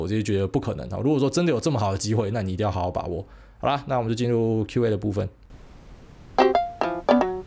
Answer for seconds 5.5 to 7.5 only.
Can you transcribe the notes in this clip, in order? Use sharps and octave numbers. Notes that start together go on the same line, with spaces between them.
C4 F#4 G4
F5
E3 F3
B3 C#4 D5
F#3